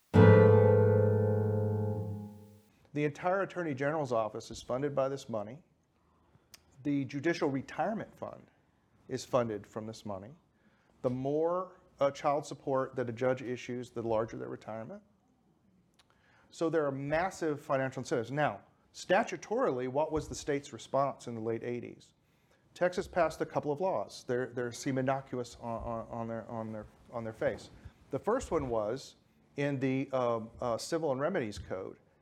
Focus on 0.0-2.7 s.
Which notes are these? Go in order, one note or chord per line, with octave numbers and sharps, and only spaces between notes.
G#2 F3 A3 B4